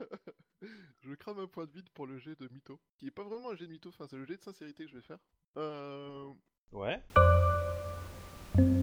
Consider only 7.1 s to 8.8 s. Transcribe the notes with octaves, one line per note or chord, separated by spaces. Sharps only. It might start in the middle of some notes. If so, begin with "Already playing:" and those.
F2 C5 D5 D6 F#6
F#2 C4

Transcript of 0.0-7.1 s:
je crame un point de vide pour le jet de mytho, qui est pas vraiment un jet de mytho, enfin c'est le jet de sincérité que je vais faire. Euh... Ouais.